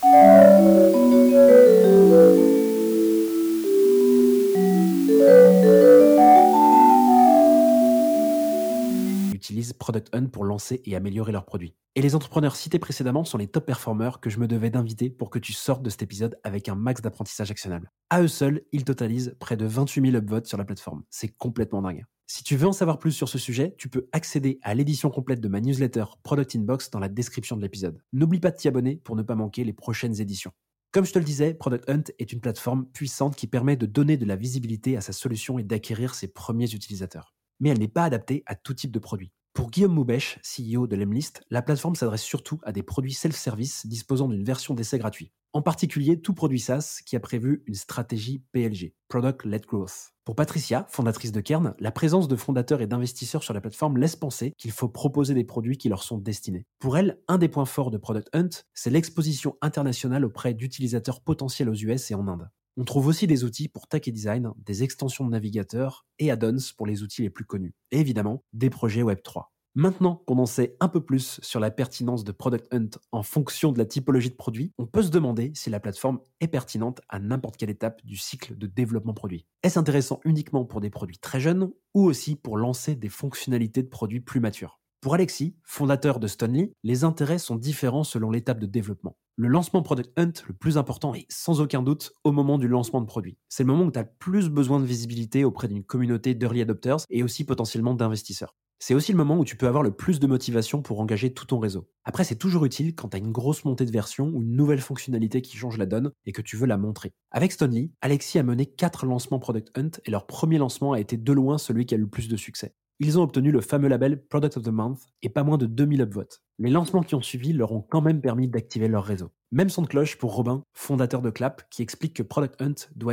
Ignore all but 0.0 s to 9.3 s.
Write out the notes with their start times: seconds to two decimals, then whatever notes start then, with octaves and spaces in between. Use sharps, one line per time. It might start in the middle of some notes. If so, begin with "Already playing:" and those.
0.03 C#4 F#5
0.13 D5
0.21 G3 E5
0.33 C#5
0.39 G3 D5
0.58 E4 C#5
0.75 F#4 C#5
0.93 B3 C#5
1.11 F#4 C#5
1.29 B3
1.48 A3 B4
1.66 F#3 A4
1.84 F#3 G4
2.02 E4
2.10 B4
2.20 C#4 A4
2.38 A3
2.56 A3
2.74 E4
2.92 E4
3.11 A3
3.28 E4
3.46 A3
3.64 D4 G4
3.83 B3
4.01 B3
4.19 F#4
4.37 A3
4.55 F#3
4.72 E4
4.91 C#4
5.08 A3 A4
5.20 C#5
5.27 F#3 B4
5.45 F#3 C#5
5.63 D4 A4
5.81 D4 B4
5.99 A3 D5
6.18 A3 F#5
6.35 F#4 G5
6.53 D4 A5
6.71 B3 A5
6.89 B3 G5
7.07 F#4 F#5
7.25 D4 E5
7.45 B3
7.62 B3
7.81 F#4
7.98 D4
8.16 A3
8.34 A3
8.52 F#4
8.70 B3
8.89 G3
9.07 G3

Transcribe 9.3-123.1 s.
utilisent Product Hunt pour lancer et améliorer leurs produits. Et les entrepreneurs cités précédemment sont les top performers que je me devais d'inviter pour que tu sortes de cet épisode avec un max d'apprentissage actionnable. À eux seuls, ils totalisent près de 28 000 upvotes sur la plateforme. C'est complètement dingue. Si tu veux en savoir plus sur ce sujet, tu peux accéder à l'édition complète de ma newsletter Product Inbox dans la description de l'épisode. N'oublie pas de t'y abonner pour ne pas manquer les prochaines éditions. Comme je te le disais, Product Hunt est une plateforme puissante qui permet de donner de la visibilité à sa solution et d'acquérir ses premiers utilisateurs. Mais elle n'est pas adaptée à tout type de produit. Pour Guillaume Moubèche, CEO de Lemlist, la plateforme s'adresse surtout à des produits self-service disposant d'une version d'essai gratuit. En particulier, tout produit SaaS qui a prévu une stratégie PLG, Product Led Growth. Pour Patricia, fondatrice de Kern, la présence de fondateurs et d'investisseurs sur la plateforme laisse penser qu'il faut proposer des produits qui leur sont destinés. Pour elle, un des points forts de Product Hunt, c'est l'exposition internationale auprès d'utilisateurs potentiels aux US et en Inde. On trouve aussi des outils pour tech design, des extensions de navigateurs et add-ons pour les outils les plus connus. Et évidemment, des projets Web3. Maintenant qu'on en sait un peu plus sur la pertinence de Product Hunt en fonction de la typologie de produit, on peut se demander si la plateforme est pertinente à n'importe quelle étape du cycle de développement produit. Est-ce intéressant uniquement pour des produits très jeunes ou aussi pour lancer des fonctionnalités de produits plus matures? Pour Alexis, fondateur de Stonely, les intérêts sont différents selon l'étape de développement. Le lancement Product Hunt, le plus important est sans aucun doute au moment du lancement de produit. C'est le moment où tu as plus besoin de visibilité auprès d'une communauté d'early adopters et aussi potentiellement d'investisseurs. C'est aussi le moment où tu peux avoir le plus de motivation pour engager tout ton réseau. Après, c'est toujours utile quand tu as une grosse montée de version ou une nouvelle fonctionnalité qui change la donne et que tu veux la montrer. Avec Stonely, Alexis a mené 4 lancements Product Hunt et leur premier lancement a été de loin celui qui a eu le plus de succès. Ils ont obtenu le fameux label Product of the Month et pas moins de 2000 upvotes. Les lancements qui ont suivi leur ont quand même permis d'activer leur réseau. Même son de cloche pour Robin, fondateur de Clap, qui explique que Product Hunt doit